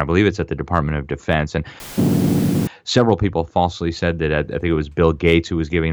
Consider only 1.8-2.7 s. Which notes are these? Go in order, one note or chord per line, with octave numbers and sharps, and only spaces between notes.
G#1 F#2 A#2 D3